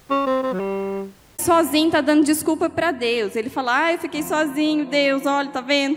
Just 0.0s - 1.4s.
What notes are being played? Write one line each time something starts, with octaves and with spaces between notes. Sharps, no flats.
C#4
C4
C4
F#3
G3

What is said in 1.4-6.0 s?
sozinho, está dando desculpa para Deus. Ele fala, ah, eu fiquei sozinho, Deus, olha, tá vendo,